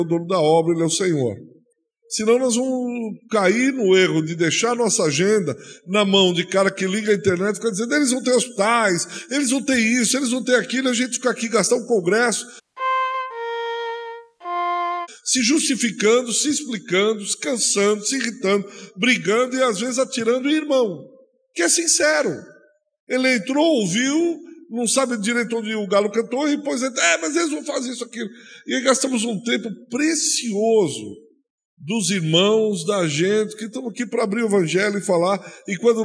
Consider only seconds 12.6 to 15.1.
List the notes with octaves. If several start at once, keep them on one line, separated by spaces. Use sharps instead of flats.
C5
A#4
F4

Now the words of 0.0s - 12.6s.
é o dono da obra, Ele é o Senhor. Senão nós vamos cair no erro de deixar nossa agenda na mão de cara que liga a internet e fica dizendo, eles vão ter hospitais, eles vão ter isso, eles vão ter aquilo, a gente fica aqui gastar um congresso,